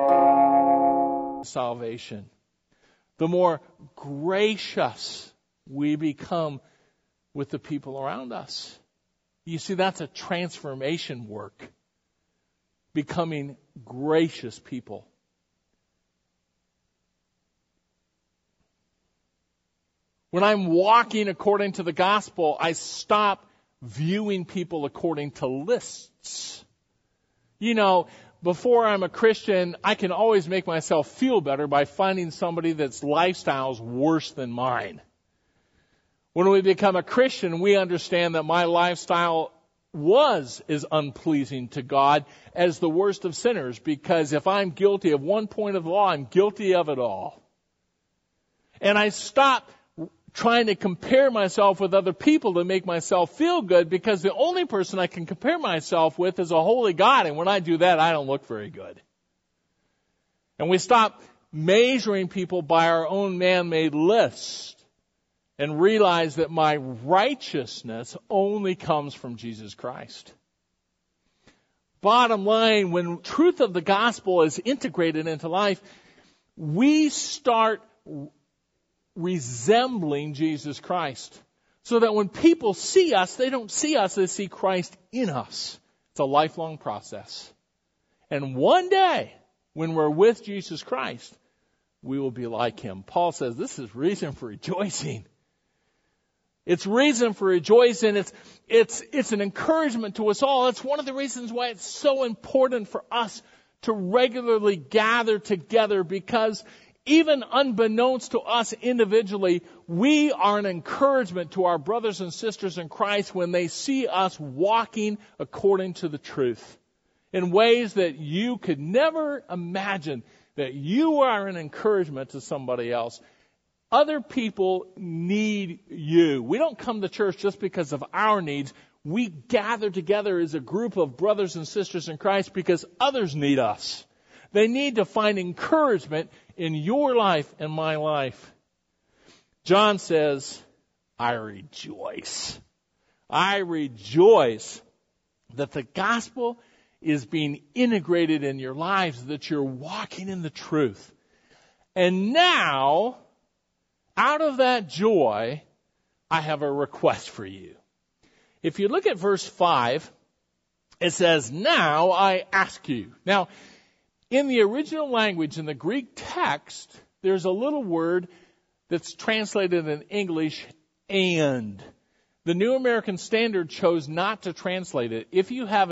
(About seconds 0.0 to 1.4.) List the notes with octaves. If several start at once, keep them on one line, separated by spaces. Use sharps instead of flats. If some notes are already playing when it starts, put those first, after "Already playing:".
Already playing: C#3
F3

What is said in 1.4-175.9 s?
salvation, the more gracious we become with the people around us. You see, that's a transformation work. Becoming gracious people. When I'm walking according to the gospel, I stop viewing people according to lists. You know, before I'm a Christian, I can always make myself feel better by finding somebody that's lifestyle's worse than mine. When we become a Christian, we understand that my lifestyle was as unpleasing to God as the worst of sinners because if I'm guilty of one point of law, I'm guilty of it all. And I stop trying to compare myself with other people to make myself feel good because the only person I can compare myself with is a holy God. And when I do that, I don't look very good. And we stop measuring people by our own man-made list and realize that my righteousness only comes from Jesus Christ. Bottom line, when truth of the gospel is integrated into life, we start resembling Jesus Christ. So that when people see us, they don't see us, they see Christ in us. It's a lifelong process. And one day, when we're with Jesus Christ, we will be like Him. Paul says this is reason for rejoicing. It's reason for rejoicing. It's, it's, it's an encouragement to us all. It's one of the reasons why it's so important for us to regularly gather together because even unbeknownst to us individually, we are an encouragement to our brothers and sisters in Christ when they see us walking according to the truth in ways that you could never imagine that you are an encouragement to somebody else. Other people need you. We don't come to church just because of our needs. We gather together as a group of brothers and sisters in Christ because others need us. They need to find encouragement in your life and my life. John says, I rejoice. I rejoice that the gospel is being integrated in your lives, that you're walking in the truth. And now, out of that joy, I have a request for you. If you look at verse 5, it says, Now I ask you. Now, in the original language, in the Greek text, there's a little word that's translated in English, and. The New American Standard chose not to translate it. If you have